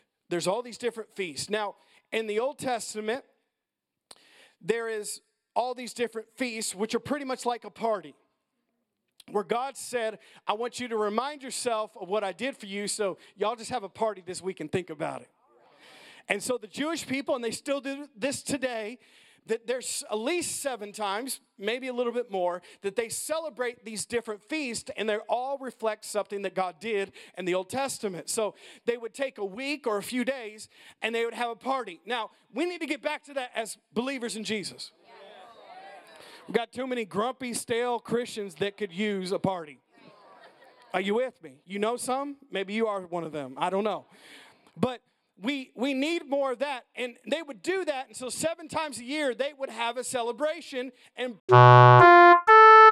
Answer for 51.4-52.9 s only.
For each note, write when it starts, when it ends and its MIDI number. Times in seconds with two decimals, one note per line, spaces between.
51.51 51.99 47
52.00 52.32 65
52.48 52.89 69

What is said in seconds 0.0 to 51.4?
There's all these different feasts. Now, in the Old Testament, there is all these different feasts, which are pretty much like a party where God said, I want you to remind yourself of what I did for you, so y'all just have a party this week and think about it. And so the Jewish people, and they still do this today, that there's at least seven times, maybe a little bit more, that they celebrate these different feasts and they all reflect something that God did in the Old Testament. So they would take a week or a few days and they would have a party. Now, we need to get back to that as believers in Jesus. We've got too many grumpy, stale Christians that could use a party. Are you with me? You know some? Maybe you are one of them. I don't know. But we we need more of that. And they would do that. And so seven times a year they would have a celebration and